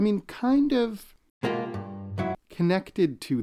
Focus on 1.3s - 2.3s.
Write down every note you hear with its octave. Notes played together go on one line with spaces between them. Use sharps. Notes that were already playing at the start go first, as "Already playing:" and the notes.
B2 G#3 A#3 F4 G4
G2
C#2 F#2 F#3 E4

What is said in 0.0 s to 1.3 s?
mean, kind of